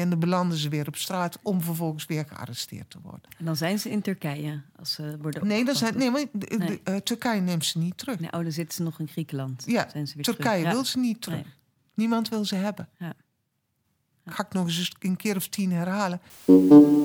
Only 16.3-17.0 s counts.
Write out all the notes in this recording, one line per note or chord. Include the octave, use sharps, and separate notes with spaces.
F#2
D3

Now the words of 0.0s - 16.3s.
En dan belanden ze weer op straat om vervolgens weer gearresteerd te worden. En dan zijn ze in Turkije als ze worden. Nee, dan zijn, nee maar. Turkije neemt ze niet terug. Nee, oh, dan zitten ze nog in Griekenland. Ja, zijn ze weer Turkije terug. wil ze niet terug. Niemand wil ze hebben. Ja. Ga ik nog eens een keer of tien herhalen.